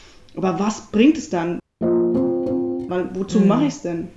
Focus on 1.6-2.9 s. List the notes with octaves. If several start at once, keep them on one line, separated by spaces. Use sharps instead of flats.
F3 A#3 F4 C5 D#5
C4 F4 C5
C4 F4 C5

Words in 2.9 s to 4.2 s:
Weil, wozu mhm. mache ich es denn?